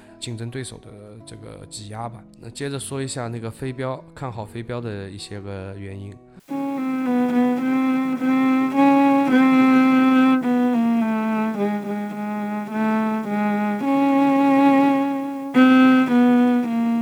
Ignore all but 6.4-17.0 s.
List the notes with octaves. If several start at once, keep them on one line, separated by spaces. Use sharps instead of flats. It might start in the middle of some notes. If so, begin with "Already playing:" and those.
C#4
C4
B3
B3
C4
C4
C#4
C4
B3
A#3
A3
G#3
G#3
G#3
A3
G#3
C#4
C4
B3
A#3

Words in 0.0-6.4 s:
竞争对手的这个挤压吧。那接着说一下那个飞镖，看好飞镖的一些个原因。